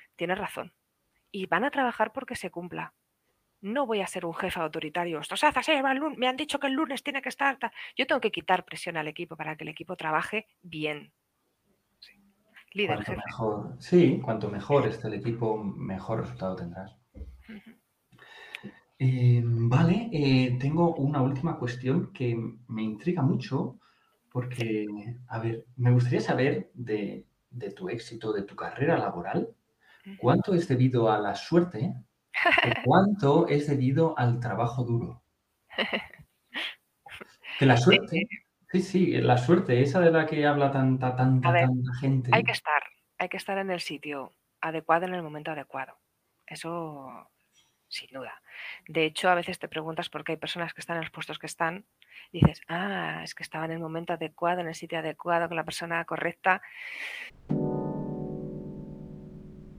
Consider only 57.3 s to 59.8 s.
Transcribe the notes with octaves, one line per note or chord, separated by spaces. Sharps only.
D3 D#3 F#3 G#3 B3 D4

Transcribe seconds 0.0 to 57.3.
tienes razón. Y van a trabajar porque se cumpla. No voy a ser un jefe autoritario. Esto se hace así, me han dicho que el lunes tiene que estar. Yo tengo que quitar presión al equipo para que el equipo trabaje bien. Sí. Líder, Mejor, sí, cuanto mejor esté el equipo, mejor resultado tendrás. Eh, vale, eh, tengo una última cuestión que me intriga mucho porque, a ver, me gustaría saber de, tu éxito, de tu carrera laboral, cuánto es debido a la suerte y cuánto es debido al trabajo duro. Que la suerte, sí, sí, la suerte, esa de la que habla tanta, tanta, tanta gente. Hay que estar, hay que estar en el sitio adecuado en el momento adecuado. Eso sin duda. De hecho, a veces te preguntas por qué hay personas que están en los puestos que están, dices, ah, es que estaba en el momento adecuado, en el sitio adecuado, con la persona correcta,